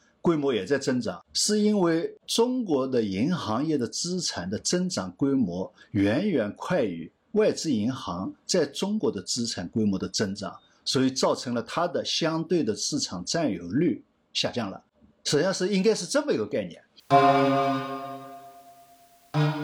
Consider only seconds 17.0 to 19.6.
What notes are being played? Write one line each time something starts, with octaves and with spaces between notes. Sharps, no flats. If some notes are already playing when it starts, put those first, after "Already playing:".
C3
D3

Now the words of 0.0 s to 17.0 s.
规模也在增长，是因为中国的银行业的资产的增长规模远远快于外资银行在中国的资产规模的增长，所以造成了它的相对的市场占有率下降了。实际上是应该是这么一个概念。